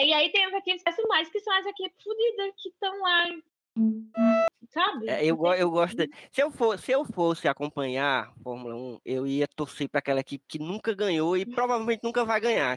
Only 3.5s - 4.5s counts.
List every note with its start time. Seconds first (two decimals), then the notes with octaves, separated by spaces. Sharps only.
3.77 A3
4.17 A#3 E5